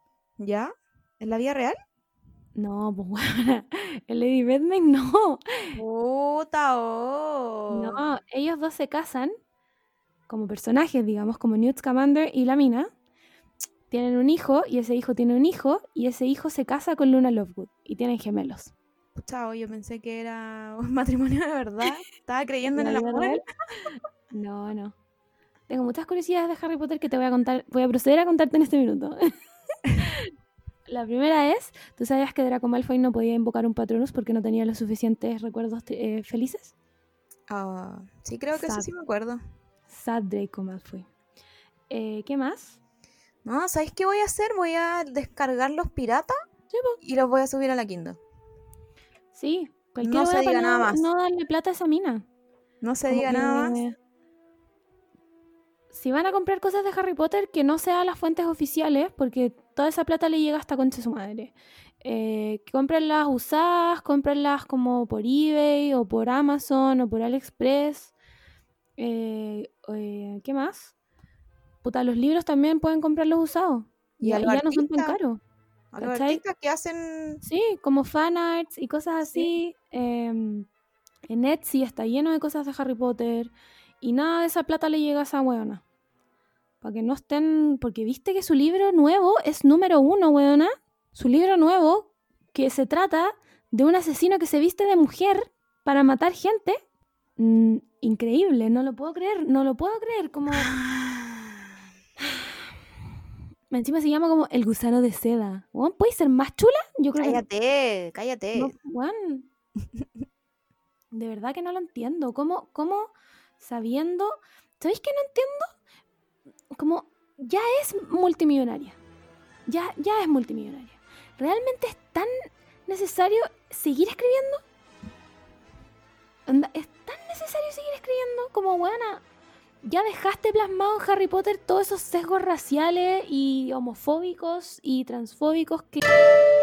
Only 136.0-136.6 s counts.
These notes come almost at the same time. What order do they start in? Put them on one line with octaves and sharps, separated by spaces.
D5 E5 A4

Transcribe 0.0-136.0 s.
¿Ya? ¿En la vida real? No, pues weona. El Lady Redmayne no. Puta, oh. No, ellos dos se casan como personajes, digamos, como Newt Scamander y la mina. Tienen un hijo y ese hijo tiene un hijo y ese hijo se casa con Luna Lovegood y tienen gemelos. Pucha, oh, yo pensé que era un matrimonio de verdad. Estaba creyendo en ¿La el amor. No, no. Tengo muchas curiosidades de Harry Potter que te voy a contar. Voy a proceder a contarte en este minuto. La primera es, ¿tú sabías que Draco Malfoy no podía invocar un Patronus porque no tenía los suficientes recuerdos eh, felices? Ah, sí, creo que eso Sad. sí me acuerdo. Sad Draco Malfoy. Eh, ¿Qué más? No, ¿sabes qué voy a hacer? Voy a descargar los piratas Sí, y los voy a subir a la Kindle. Sí, cualquier No se diga nada no- más. No darle plata a esa mina. No se Como diga nada más. Si van a comprar cosas de Harry Potter, que no sean las fuentes oficiales, porque toda esa plata le llega hasta concha su madre. Eh, cómprenlas usadas, cómprenlas como por eBay o por Amazon o por AliExpress. Eh, eh, ¿Qué más? Puta, los libros también pueden comprarlos usados. Y ya, ya no son tan caros. A los que hacen. Sí, como fanarts y cosas así. em, en Etsy está lleno de cosas de Harry Potter. Y nada de esa plata le llega a esa weona. Para que no estén. Porque viste que su libro nuevo es número uno, weona. Su libro nuevo, que se trata de un asesino que se viste de mujer para matar gente. Mm, increíble, no lo puedo creer, no lo puedo creer. Como. Encima se llama como el gusano de seda. Weón, ¿Puede ser más chula? Yo creo que Cállate, cállate. no, Juan. De verdad que no lo entiendo. ¿Cómo, cómo sabiendo... ¿Sabéis que no entiendo? Como ya es multimillonaria. Ya, ya es multimillonaria. ¿Realmente es tan necesario seguir escribiendo? ¿Es tan necesario seguir escribiendo? Como, buena, ya dejaste plasmado en Harry Potter todos esos sesgos raciales y homofóbicos y transfóbicos que